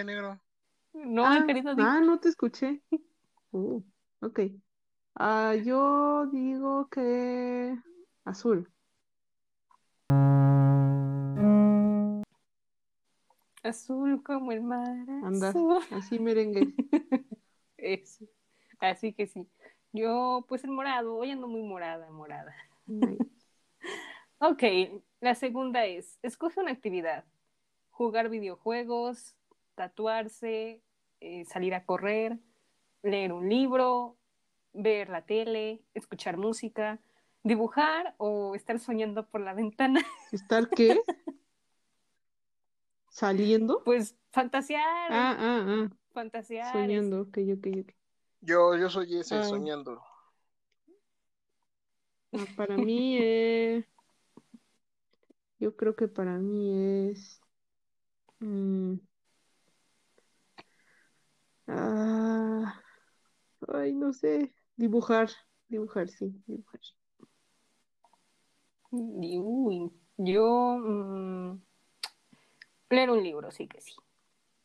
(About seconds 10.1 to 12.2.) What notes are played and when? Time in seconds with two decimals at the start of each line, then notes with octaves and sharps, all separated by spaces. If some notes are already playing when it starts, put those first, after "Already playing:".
Already playing: C#3
11.38 G#3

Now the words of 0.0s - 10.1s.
negro. No, ah, ah, no te escuché. Uh, ok. Ah, yo digo que azul.